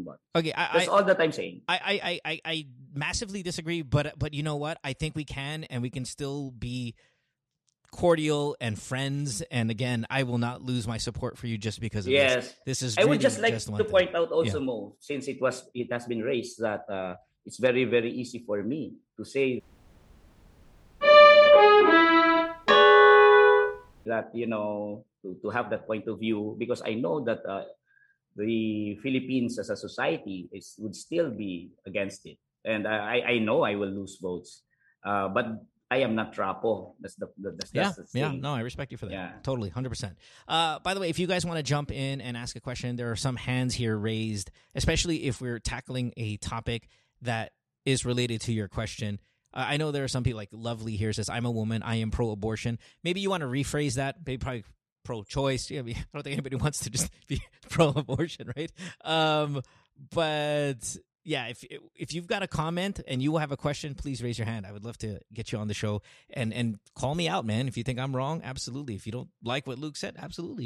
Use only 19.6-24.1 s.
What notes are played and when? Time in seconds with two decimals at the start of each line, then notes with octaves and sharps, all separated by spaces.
21.04 D5
21.56 G#4
21.87 E4
22.68 G#4 B4 C#5 D5